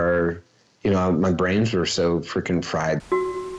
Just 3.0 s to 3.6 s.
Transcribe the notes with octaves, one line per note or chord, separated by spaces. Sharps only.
F#4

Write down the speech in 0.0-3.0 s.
our, you know, my brains were so freaking fried